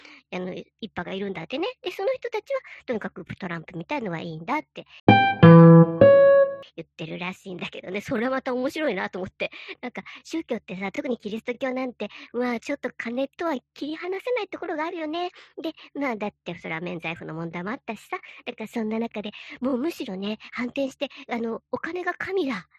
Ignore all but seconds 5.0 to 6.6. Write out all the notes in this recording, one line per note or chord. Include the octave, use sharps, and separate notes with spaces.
G5
E3
C#5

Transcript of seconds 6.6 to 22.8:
言ってるらしいんだけどね。それはまた面白いなと思って。なんか、宗教ってさ、特にキリスト教なんて、まあ、ちょっと金とは切り離せないところがあるよね。で、まあ、だって、それは免罪符の問題もあったしさ。だか、そんな中で、もうむしろね、反転して、あの、お金が神だ。